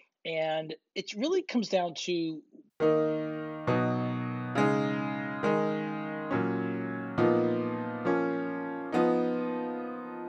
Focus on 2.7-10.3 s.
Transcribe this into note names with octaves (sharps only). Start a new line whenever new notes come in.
D#3 A#3 D#4
B2 F#3 B3 D#4
C#3 G#3 D#4
D#3 G#3 D#4
A#2 F#3 C#4
A#2 F3 B3 D#4
F3 A#3 C#4
F3 B3 D#4